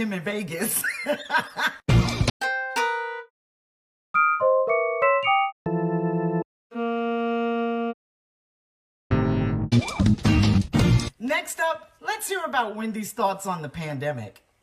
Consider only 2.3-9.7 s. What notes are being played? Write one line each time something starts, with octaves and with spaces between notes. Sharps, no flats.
C5 G5
A#4 B4 D#6
D#6 F6 D7
C5 D#5 C6
A#4 B4 E5 C#6 D6 C#7
C#5 C6 E6 B6 E7
G5 D6 D#6 C#7 D7 F7
E3 F3 A4
A#3
G1 A2 C3 D#3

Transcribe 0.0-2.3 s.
him in Vegas.